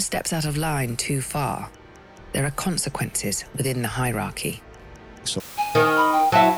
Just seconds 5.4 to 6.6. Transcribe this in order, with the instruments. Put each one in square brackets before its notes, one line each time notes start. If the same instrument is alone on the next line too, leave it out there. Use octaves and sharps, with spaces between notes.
[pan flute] G#5
[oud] D#3
[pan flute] B5
G5
[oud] F#3 E4 [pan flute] A5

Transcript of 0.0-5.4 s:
steps out of line too far, there are consequences within the hierarchy. So